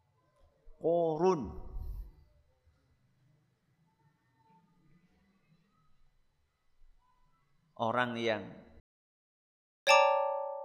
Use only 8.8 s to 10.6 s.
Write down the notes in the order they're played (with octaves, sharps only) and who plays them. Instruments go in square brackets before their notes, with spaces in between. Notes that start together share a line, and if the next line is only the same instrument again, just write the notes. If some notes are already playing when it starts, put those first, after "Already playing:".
[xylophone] C#5 D5 G5 A5 A#5 D6